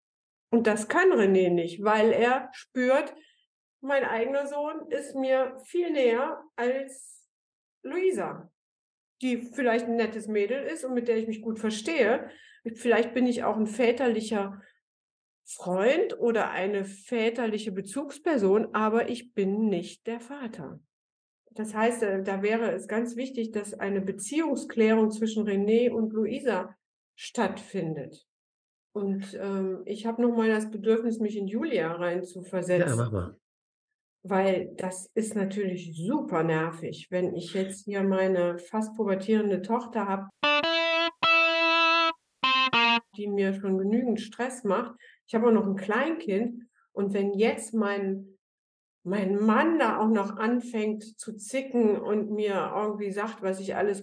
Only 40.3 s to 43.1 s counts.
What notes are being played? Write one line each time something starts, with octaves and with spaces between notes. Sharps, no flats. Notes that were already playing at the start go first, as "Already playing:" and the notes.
D4
E4
E4
C4
A#3